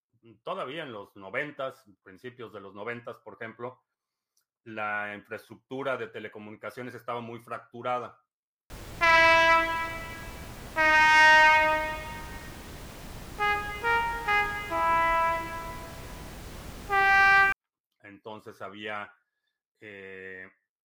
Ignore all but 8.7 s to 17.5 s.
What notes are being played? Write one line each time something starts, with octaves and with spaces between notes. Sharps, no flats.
E4
D#4
G#4
A#4
G#4
E4
G4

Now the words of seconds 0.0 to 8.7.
todavía en los noventas, principios de los noventas, por ejemplo, la infraestructura de telecomunicaciones estaba muy fracturada.